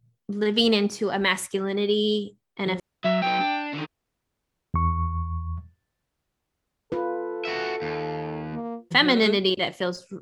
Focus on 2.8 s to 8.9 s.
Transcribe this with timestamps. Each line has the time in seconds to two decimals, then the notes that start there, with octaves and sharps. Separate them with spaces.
3.04 F#3 E5
3.22 F#3 D#4 G5
3.40 D4
3.73 D3 D#3
4.74 E2 C#6
6.92 F4 A4 B4
7.45 F#4 E5
7.82 D#2
8.53 A#3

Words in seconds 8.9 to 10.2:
femininity that feels